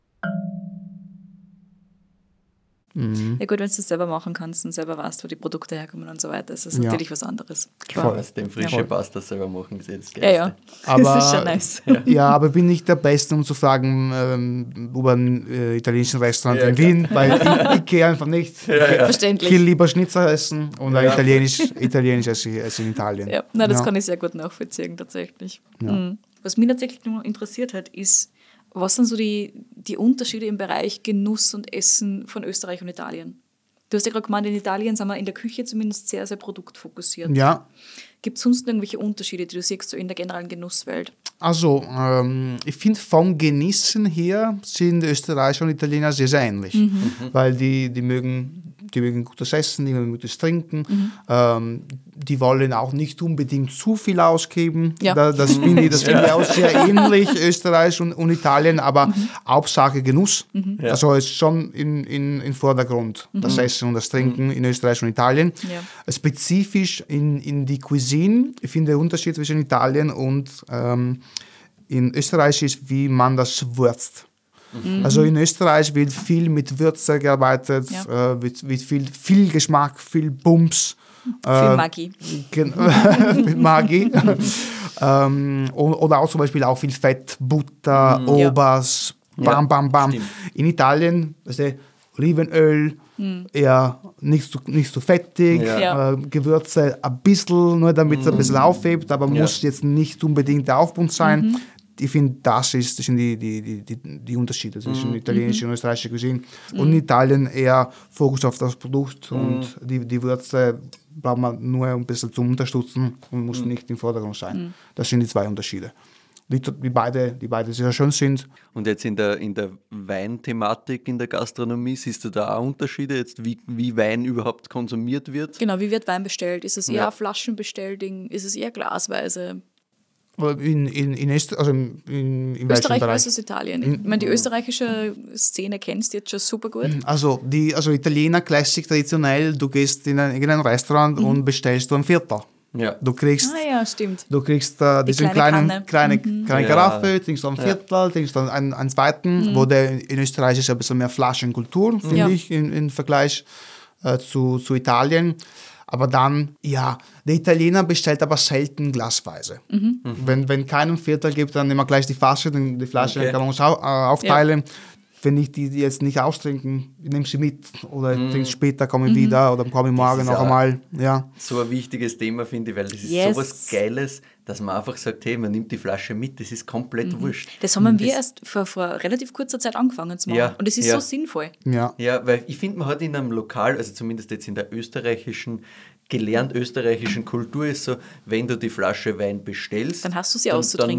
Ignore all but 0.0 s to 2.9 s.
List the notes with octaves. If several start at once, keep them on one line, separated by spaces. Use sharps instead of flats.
E3 F3 G3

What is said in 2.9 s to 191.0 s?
Mhm. Ja gut, wenn du das selber machen kannst und selber weißt, wo die Produkte herkommen und so weiter, ist das Ja. natürlich was anderes. Voll. Aus dem frische Ja. Pasta selber machen ist jetzt das Ja, ja. Geilste. das Aber- ist schon nice. Ja, aber ich bin nicht der Beste, um zu fragen ähm, über ein äh, italienisches Restaurant Ja, in klar. Wien, weil ich, ich gehe einfach nicht. Ich Verständlich. gehe lieber Schnitzel essen und Ja. italienisch, italienisch esse ich esse in Italien. Ja, na, das Ja. kann ich sehr gut nachvollziehen, tatsächlich. Mhm. Was mich tatsächlich nur interessiert hat, ist, was sind so die, die Unterschiede im Bereich Genuss und Essen von Österreich und Italien? Du hast ja gerade gemeint, in Italien sind wir in der Küche zumindest sehr, sehr produktfokussiert. Ja, Gibt es sonst irgendwelche Unterschiede, die du siehst so in der generellen Genusswelt? also ähm, ich finde vom Genießen her sind Österreicher und Italiener sehr, sehr ähnlich, Mhm. weil die, die mögen die mögen gutes Essen, die mögen gutes Trinken, Mhm. ähm, die wollen auch nicht unbedingt zu viel ausgeben. Ja. Da, das finde ich, das finde ich auch sehr ähnlich, Österreich und, und Italien, aber Mhm. Hauptsache Genuss. Ja. Also ist schon in, in, in Vordergrund das Essen und das Trinken in Österreich und Italien. Mhm. Ja. Spezifisch in, in die Cuisine, ich finde der Unterschied zwischen Italien und ähm, in Österreich ist, wie man das würzt. Also in Österreich wird viel mit Würze gearbeitet, Ja. äh, wird, wird viel, viel Geschmack, viel Bums. Viel Äh, Magie. Gen- mit Magie. ähm, oder auch zum Beispiel auch viel Fett, Butter, Ja. Obers, Ja, bam, bam, bam. stimmt. In Italien, weißt du, Olivenöl, eher nicht so, nicht so fettig, Ja. Äh, Gewürze ein bisschen, nur damit es ein bisschen aufhebt, aber Ja. muss jetzt nicht unbedingt der Aufbund sein. Ich finde, das, ist, das sind die, die, die, die, Unterschiede zwischen italienischer und österreichischer Cuisine. Und in Italien eher Fokus auf das Produkt und die, die Würze braucht man nur ein bisschen zum Unterstützen und muss nicht im Vordergrund sein. Das sind die zwei Unterschiede. Die, die, beide, die beide sehr schön sind. Und jetzt in der, in der Weinthematik in der Gastronomie, siehst du da auch Unterschiede, jetzt wie, wie Wein überhaupt konsumiert wird? Genau, wie wird Wein bestellt? Ist es eher Ja. Flaschenbestellding? Ist es eher glasweise? In, in, in Österreich, also in, in, in Österreich versus Italien. Ich meine, die österreichische Szene kennst du jetzt schon super gut. Also, die, also Italiener Classic traditionell, du gehst in ein, irgendein Restaurant und bestellst du ein Viertel. Ja. Du kriegst Ah ja, stimmt. Du kriegst äh, diese kleine kleine, Kanne. kleine, kleine Ja. Karaffe, trinkst du ein Viertel, trinkst dann einen, einen zweiten, wo der in Österreich ist ein bisschen mehr Flaschenkultur, finde Ja. ich, im, im Vergleich äh, zu, zu Italien. Aber dann, ja, der Italiener bestellt aber selten glasweise. Wenn, wenn keinen Viertel gibt, dann immer gleich die Flasche, dann die Flasche Okay. kann man uns au, äh, aufteilen. Wenn ich die, jetzt nicht austrinken, ich nehme sie mit oder ich trinke später, komme ich wieder oder komme ich morgen noch einmal. Ja. So ein wichtiges Thema, finde ich, weil das ist Yes. sowas Geiles, dass man einfach sagt, hey, man nimmt die Flasche mit, das ist komplett wurscht. Das haben wir erst vor, vor relativ kurzer Zeit angefangen zu machen. Ja, Und es ist ja. so sinnvoll. Ja. Ja, weil ich finde, man hat in einem Lokal, also zumindest jetzt in der österreichischen, gelernt österreichischen Kultur ist so, wenn du die Flasche Wein bestellst, Dann hast du sie dann, auszutrinken.